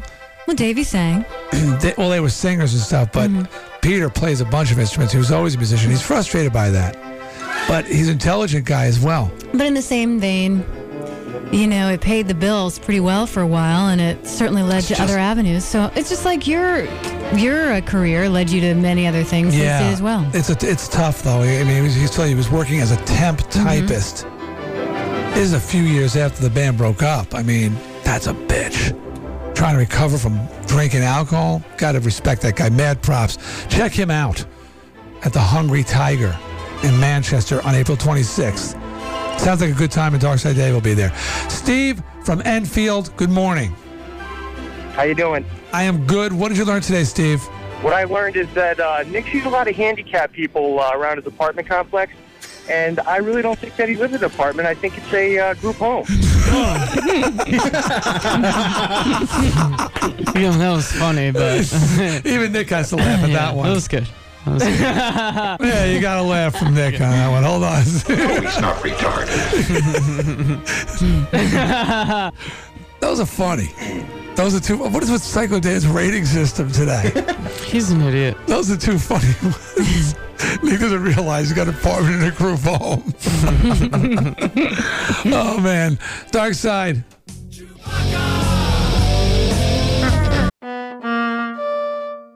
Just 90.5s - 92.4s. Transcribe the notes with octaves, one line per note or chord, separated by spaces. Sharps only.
B3
A#3
D5